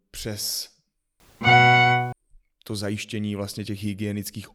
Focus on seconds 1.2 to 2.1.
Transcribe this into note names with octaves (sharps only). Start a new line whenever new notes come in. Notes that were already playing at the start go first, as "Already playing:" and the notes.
B2 F#5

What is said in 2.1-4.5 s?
to zajištění vlastně těch hygienických